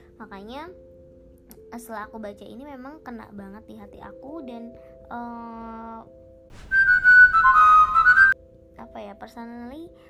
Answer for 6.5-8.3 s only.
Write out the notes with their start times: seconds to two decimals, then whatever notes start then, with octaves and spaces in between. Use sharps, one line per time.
6.72 G6
6.87 F#6
7.03 F#6
7.33 E6
7.44 C6
7.54 D#6
7.95 E6
8.05 F#6
8.16 G6